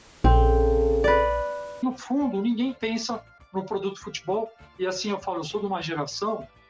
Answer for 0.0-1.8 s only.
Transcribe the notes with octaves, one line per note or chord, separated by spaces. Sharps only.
A#1 C#3 C4 G#4 A4
B4 D5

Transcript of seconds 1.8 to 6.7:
no fundo, ninguém pensa no produto futebol. E assim eu falo, eu sou de uma geração